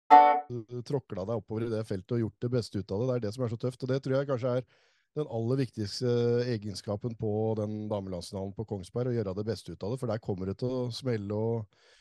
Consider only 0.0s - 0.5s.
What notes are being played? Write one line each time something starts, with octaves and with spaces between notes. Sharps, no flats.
B3 D4 F#4 A4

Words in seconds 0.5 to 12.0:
tråkla deg oppover i det feltet og gjort det beste ut av det. Det er det som er så tøft. Og det tror jeg kanskje er den aller viktigste egenskapen på den damelandsfinalen på Kongsberg, å gjøre det beste ut av det. For der kommer det til å smelle og,